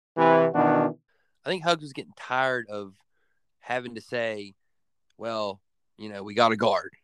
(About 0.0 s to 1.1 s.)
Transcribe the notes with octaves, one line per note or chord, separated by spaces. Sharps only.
C3 E3
B2 D#3 E3 D4 F#4